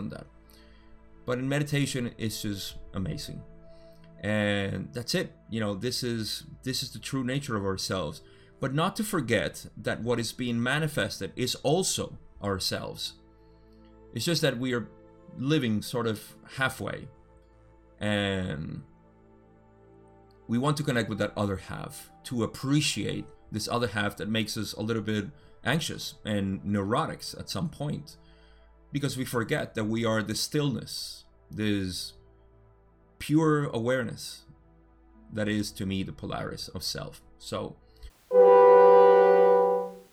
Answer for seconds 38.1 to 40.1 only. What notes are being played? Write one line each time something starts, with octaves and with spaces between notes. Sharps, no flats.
F#3 G4 B4